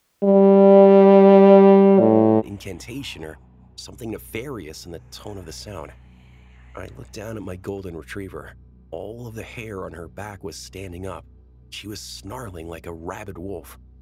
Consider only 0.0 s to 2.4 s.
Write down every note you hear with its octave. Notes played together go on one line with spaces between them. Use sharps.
G3
A2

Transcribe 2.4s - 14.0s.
incantation or something nefarious in the tone of the sound. I looked down at my golden retriever. All of the hair on her back was standing up. She was snarling like a rabid wolf,